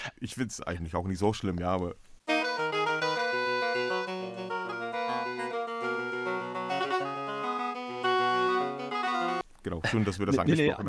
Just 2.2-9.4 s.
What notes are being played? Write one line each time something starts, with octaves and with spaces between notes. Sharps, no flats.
A#3 D#4
A#3 B4
D#3 A#4
D#3 G#4
D#3 A#4
D#3 B4
A#3 B4
B2
B2
A#3
B2
F#3
F#3
A#2
F#3
F#3 A#4
A#2 G#4
A#4
A#3
A#3 B4
B2
B2
A#3
A#3
A#3
B2 A#4
B2
B2
F#3
B2
F#3
C#3 F#4
F#4
C#3
F#4
C#3 G#4
C#3
G#3
B3
B3
B3
B2
B2 F#4
B2
F#3
B3
C#3
B3
B3 G#4
B3 F#4
F4
F3 F#4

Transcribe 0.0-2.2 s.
ich finde es eigentlich auch nicht so schlimm, ja, aber